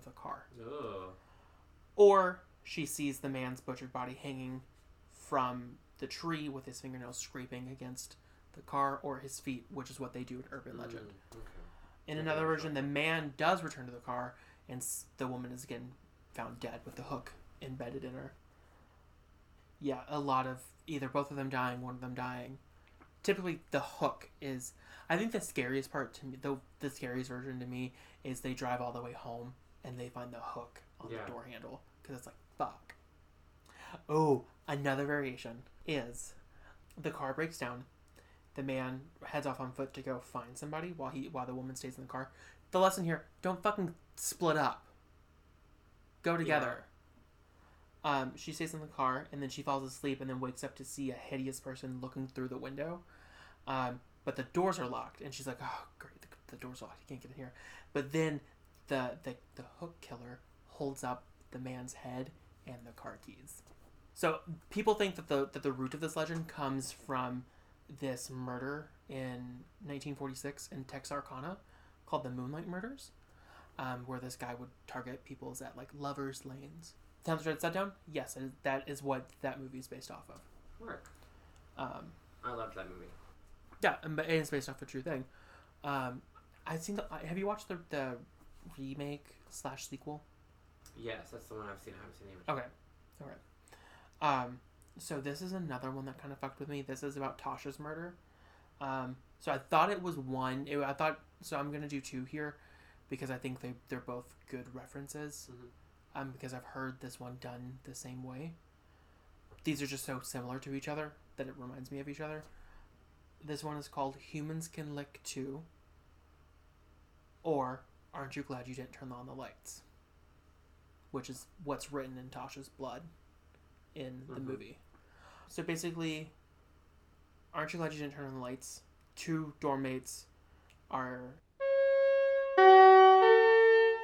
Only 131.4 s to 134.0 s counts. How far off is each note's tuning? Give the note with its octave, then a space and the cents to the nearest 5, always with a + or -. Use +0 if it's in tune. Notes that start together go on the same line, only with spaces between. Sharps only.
C#5 -25
F#4 +40
A4 +45